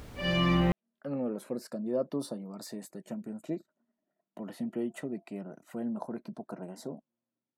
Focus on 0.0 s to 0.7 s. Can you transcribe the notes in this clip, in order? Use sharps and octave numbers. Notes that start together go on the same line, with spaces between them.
C2 C3 F3 C4 D5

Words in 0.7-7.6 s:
uno de los fuertes candidatos a llevarse esta Champions League, por el simple hecho de que fue el mejor equipo que regresó.